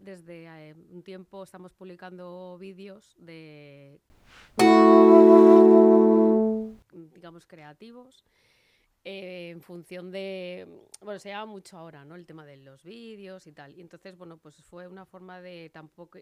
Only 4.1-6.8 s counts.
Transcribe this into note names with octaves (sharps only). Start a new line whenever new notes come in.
A3 E4 F#4